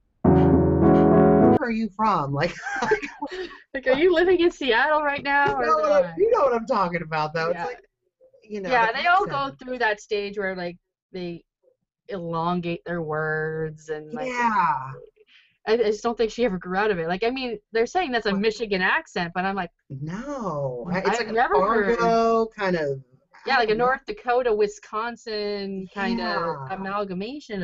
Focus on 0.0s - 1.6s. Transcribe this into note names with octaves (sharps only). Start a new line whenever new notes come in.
E2 C#3 F#3
E2 C#3 F#3
E3 G#3 C#4 F#4
E3 G#3 C#4 F#4
A2 G#3 B3 F#4